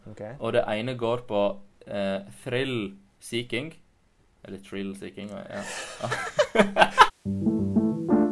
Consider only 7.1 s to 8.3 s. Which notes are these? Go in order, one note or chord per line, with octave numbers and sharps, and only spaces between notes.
G2
E3 A3
G2
E3 A3
E3
A3 D4 F4